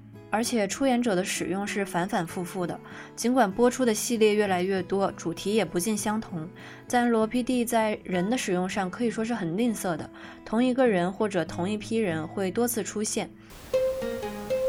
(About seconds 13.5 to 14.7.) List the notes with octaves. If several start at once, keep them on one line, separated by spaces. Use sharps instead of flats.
C5
A#3
G#3
C5